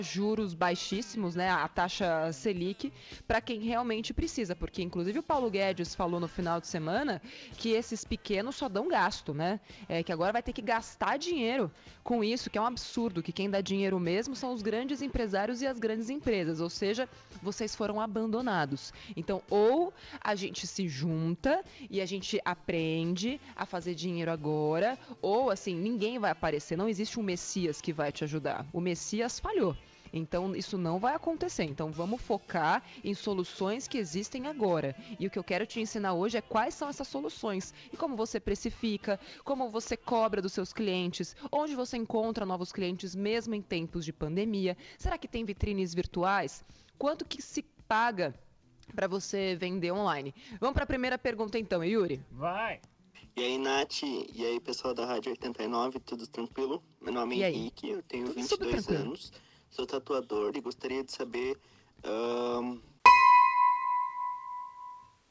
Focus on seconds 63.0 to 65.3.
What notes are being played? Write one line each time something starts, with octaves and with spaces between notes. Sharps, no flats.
B5 C6 D#7